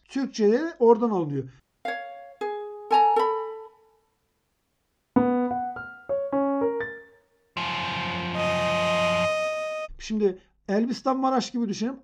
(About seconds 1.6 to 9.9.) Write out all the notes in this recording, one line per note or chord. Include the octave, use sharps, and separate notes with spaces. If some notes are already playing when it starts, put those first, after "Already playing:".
C#5 F5
G#4
A4 G#5 A#5
A4 B5
B3
F#5
F6
C#5
C#4
A#4
A6
F#2 F3
D#5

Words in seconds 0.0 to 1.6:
Türkçe'de de oradan alınıyor.